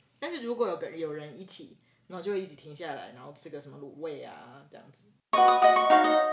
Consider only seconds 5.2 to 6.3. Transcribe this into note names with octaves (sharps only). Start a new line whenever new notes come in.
F#4 B4 D#5 C#6
D#6
F#4 B4 D#5 D#6
C#6
D#4 F#4 C#5 F5
D#5